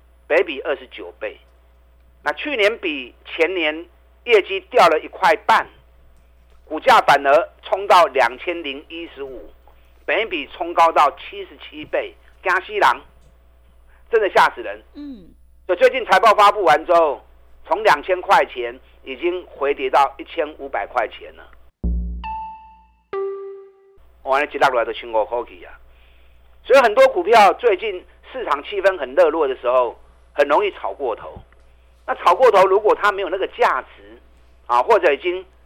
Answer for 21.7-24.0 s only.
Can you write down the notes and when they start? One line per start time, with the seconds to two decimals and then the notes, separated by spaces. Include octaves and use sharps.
21.84 A#1
22.24 A5
23.13 G4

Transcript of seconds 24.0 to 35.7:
完了，接大过来的青果 cookie 啊，所以很多股票最近市场气氛很热络的时候，很容易炒过头。那炒过头，如果它没有那个价值。啊，或者已经